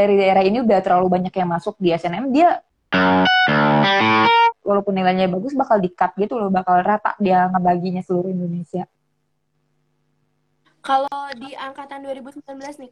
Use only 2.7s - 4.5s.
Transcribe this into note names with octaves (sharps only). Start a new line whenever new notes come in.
F#2
F#5
D2
G3
A2
A#4